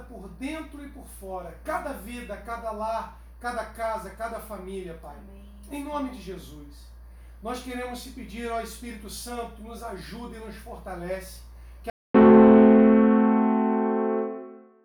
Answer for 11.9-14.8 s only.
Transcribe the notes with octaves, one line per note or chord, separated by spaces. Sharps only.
A3 C4 F#4